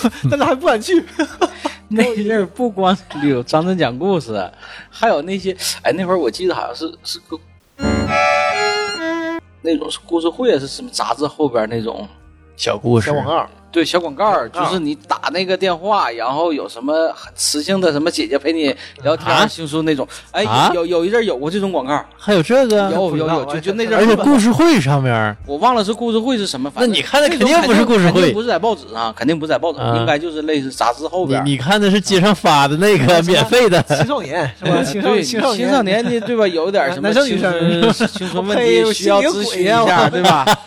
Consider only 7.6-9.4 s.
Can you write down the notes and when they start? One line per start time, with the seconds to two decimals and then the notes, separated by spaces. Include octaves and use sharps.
7.78 D2 G2 C#4 F6
8.09 D5 E5 F#5 G#5 D6 E6
8.55 G#4 F6
8.98 E4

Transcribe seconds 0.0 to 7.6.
但是还不敢去，那阵儿不光 有张震讲故事，还有那些哎，那会儿我记得好像是是个